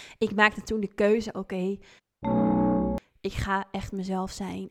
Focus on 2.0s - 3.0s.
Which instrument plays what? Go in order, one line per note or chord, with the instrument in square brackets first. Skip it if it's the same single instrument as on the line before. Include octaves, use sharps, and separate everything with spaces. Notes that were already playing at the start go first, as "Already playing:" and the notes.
[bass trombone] B1 [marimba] A3 [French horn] C#4